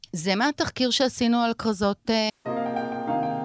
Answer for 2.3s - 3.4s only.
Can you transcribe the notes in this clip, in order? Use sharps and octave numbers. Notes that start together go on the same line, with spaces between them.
C3 F3 A#3 F4 D#5
F5
G5
G5
G5
C3 D#3 A#3 D#4 F5
G5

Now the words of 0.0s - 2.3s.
זה מהתחקיר שעשינו על כרזות uh,